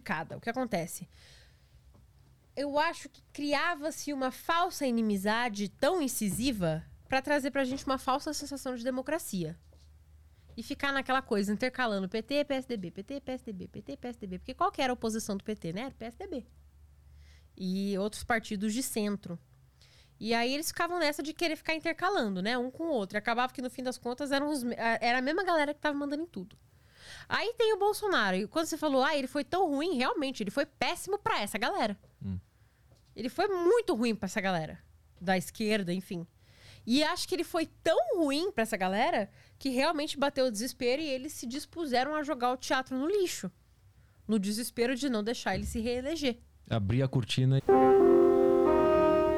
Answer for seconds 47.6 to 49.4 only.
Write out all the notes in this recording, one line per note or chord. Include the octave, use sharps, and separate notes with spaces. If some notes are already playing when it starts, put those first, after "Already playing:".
C4 G4
C4 F4
D#4